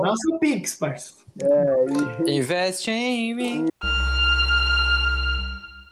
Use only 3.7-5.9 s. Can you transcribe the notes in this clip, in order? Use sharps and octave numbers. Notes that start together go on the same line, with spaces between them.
C2 F6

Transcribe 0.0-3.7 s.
Nosso Pix, parceiro. É, e... Investe em mim.